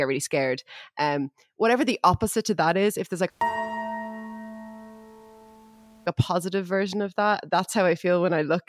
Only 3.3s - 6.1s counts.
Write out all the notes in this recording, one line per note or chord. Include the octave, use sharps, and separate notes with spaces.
A3 A#5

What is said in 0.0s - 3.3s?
get really scared. Um, whatever the opposite to that is, if there's like